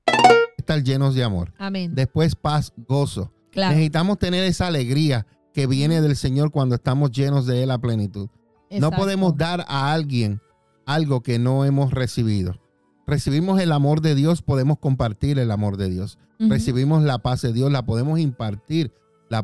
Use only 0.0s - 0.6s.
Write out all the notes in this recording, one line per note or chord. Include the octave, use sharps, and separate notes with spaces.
E5
A5
A#5
F#5
A#4